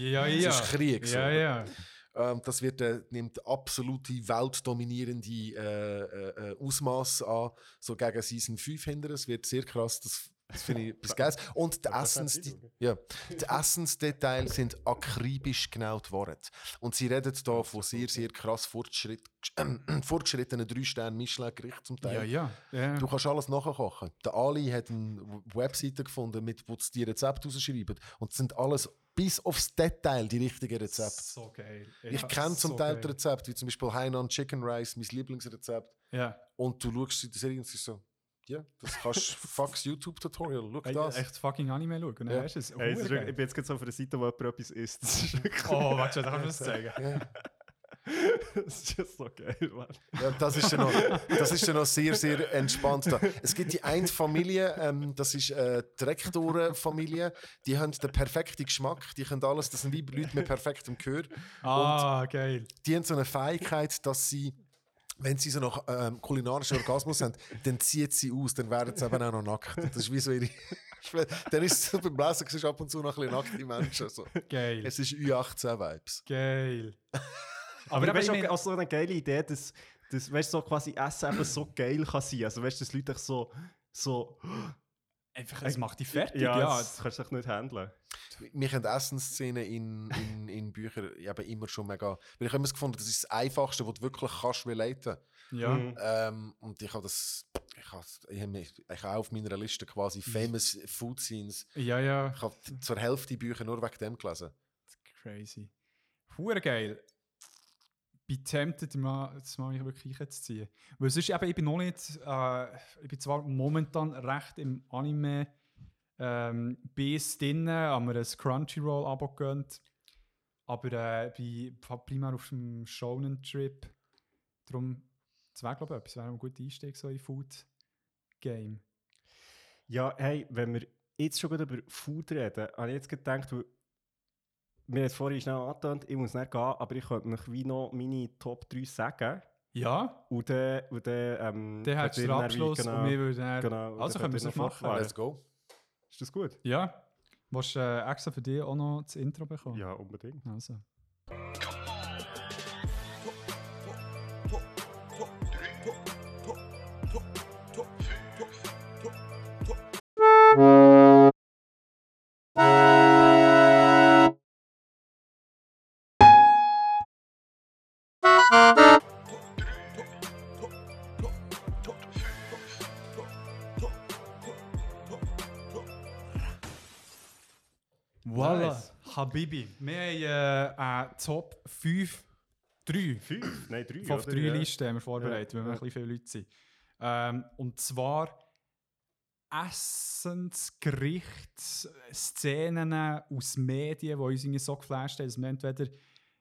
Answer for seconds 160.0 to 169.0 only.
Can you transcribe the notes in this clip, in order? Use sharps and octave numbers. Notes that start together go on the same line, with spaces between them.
A4
C#3
C#3 E4 E5 F#5 A#5
G#5
F#4 E5 F#5
B5 F#6
A#3 C6 D6 F6 F#6
D4 D#4 A4 A#5 F6